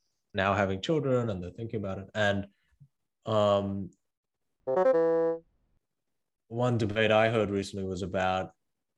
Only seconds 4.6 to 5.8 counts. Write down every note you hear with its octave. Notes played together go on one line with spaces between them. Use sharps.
C3
F#3
C4
E3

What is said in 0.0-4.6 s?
now having children and they're thinking about it. And um,